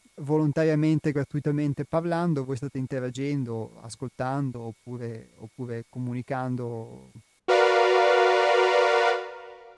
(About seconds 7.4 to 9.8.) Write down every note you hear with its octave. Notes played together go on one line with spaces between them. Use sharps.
F#4 A#4 B4 D5 F5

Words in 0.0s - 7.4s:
volontariamente, gratuitamente parlando, voi state interagendo, ascoltando oppure, oppure comunicando,